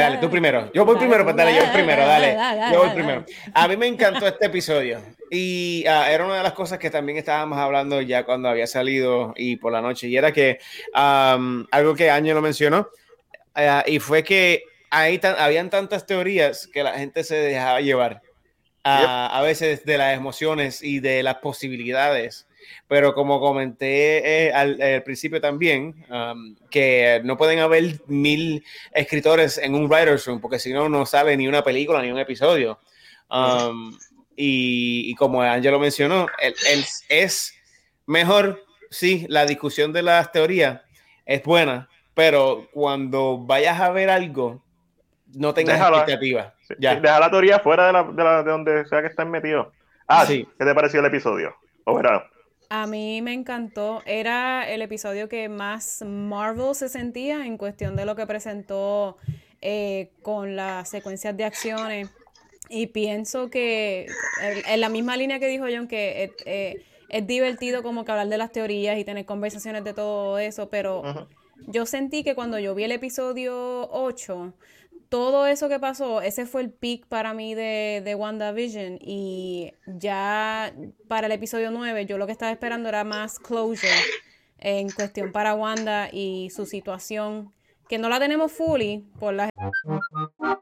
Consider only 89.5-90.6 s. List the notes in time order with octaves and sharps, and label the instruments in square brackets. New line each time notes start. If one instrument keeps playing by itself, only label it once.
[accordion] G2 [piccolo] G#5
[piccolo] G6
[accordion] D#3 G3
[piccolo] F6
[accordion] D#3 [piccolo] D#6
[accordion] B3 D#4 G4 [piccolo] F6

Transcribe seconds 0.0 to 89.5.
dale, tú primero. Yo voy primero, dale, yo primero, dale. Yo voy primero. A mí me encantó este episodio. Y ah, era una de las cosas que también estábamos hablando ya cuando había salido y por la noche. Y era que algo que Ángel lo mencionó, ah, y fue que ahí habían tantas teorías que la gente se dejaba llevar. A veces de las emociones y de las posibilidades pero como comenté eh, al, principio también, um, que no pueden haber mil escritores en un writer's room, porque si no, no sabe ni una película ni un episodio. Um, y, como Angelo mencionó, es mejor, sí, la discusión de las teorías es buena, pero cuando vayas a ver algo, no tengas expectativas. Deja la teoría fuera de, la, de, donde sea que estén metidos. Ah, sí. ¿Qué te pareció el episodio? Overall. A mí me encantó. Era el episodio que más Marvel se sentía en cuestión de lo que presentó eh, con las secuencias de acciones. Y pienso que en la misma línea que dijo John, que eh, eh, es divertido como que hablar de las teorías y tener conversaciones de todo eso, pero yo sentí que cuando yo vi el episodio 8, todo eso que pasó, ese fue el peak para mí de, de WandaVision. Y ya para el episodio 9, yo lo que estaba esperando era más closure en cuestión para Wanda y su situación. Que no la tenemos fully por las